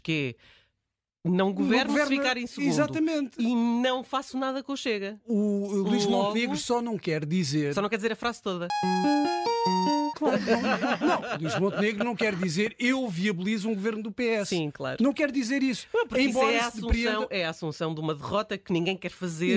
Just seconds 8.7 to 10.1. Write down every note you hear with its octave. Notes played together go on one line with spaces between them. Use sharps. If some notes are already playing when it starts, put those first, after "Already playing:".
Already playing: G#5
F#3
D4
F4
A#4 A#5
F#3
D4